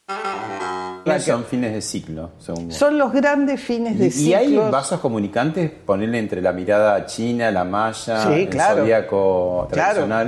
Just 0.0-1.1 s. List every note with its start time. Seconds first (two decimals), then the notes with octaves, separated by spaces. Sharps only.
0.09 G3
0.17 A3
0.24 G3
0.34 G2
0.39 A2
0.48 G2
0.59 F#2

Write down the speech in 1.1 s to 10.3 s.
terráqueo. son fines de ciclo, según vos. Son los grandes fines de ¿Y, y hay vasos comunicantes? Ponerle entre la mirada china, la maya, Sí, el claro. zodíaco tradicional.